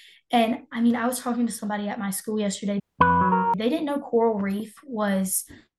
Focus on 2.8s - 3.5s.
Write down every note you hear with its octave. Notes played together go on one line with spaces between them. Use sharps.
F2 B4
F#3
A#4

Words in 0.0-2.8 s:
And I mean, I was talking to somebody at my school yesterday.